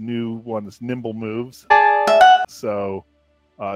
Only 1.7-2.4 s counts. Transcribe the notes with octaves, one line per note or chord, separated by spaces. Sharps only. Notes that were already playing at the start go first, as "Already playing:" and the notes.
Already playing: G#4 D5 A5
E5
F#5